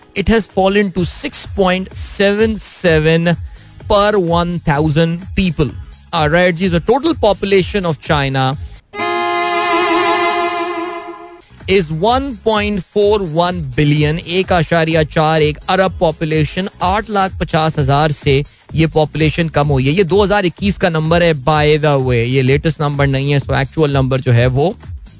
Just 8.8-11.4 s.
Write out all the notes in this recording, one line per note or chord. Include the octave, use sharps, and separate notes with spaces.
F4 G#4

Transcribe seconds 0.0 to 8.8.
it has fallen to six point seven seven पर one thousand people right ji total population of China